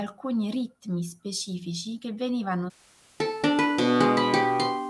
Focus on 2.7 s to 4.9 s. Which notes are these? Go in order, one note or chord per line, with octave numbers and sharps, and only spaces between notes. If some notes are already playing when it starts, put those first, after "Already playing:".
A4
D4
B4
B2
G#3
B5
G4
C6